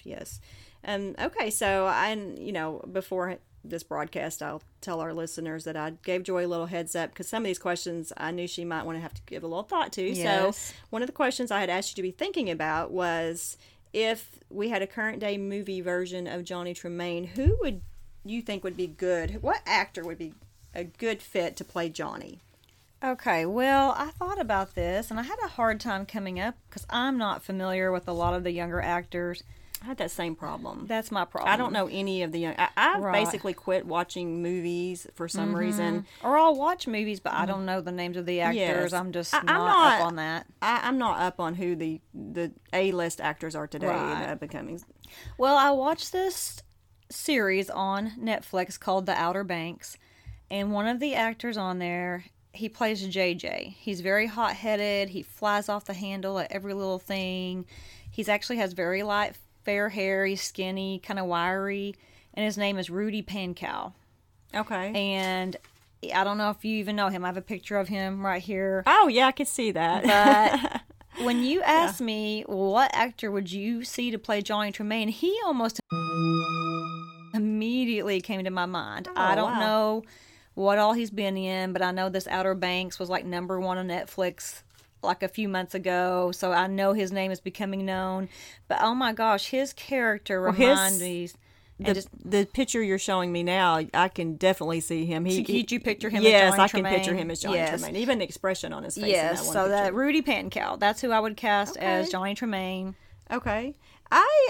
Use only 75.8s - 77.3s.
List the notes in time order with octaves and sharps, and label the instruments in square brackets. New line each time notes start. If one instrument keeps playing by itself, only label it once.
[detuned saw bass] E3 [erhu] D#6